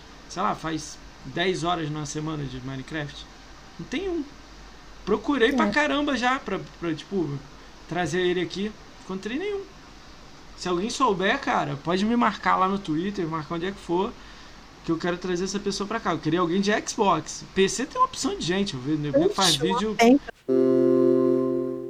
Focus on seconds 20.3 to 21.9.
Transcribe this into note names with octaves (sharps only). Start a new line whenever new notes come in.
C3 F4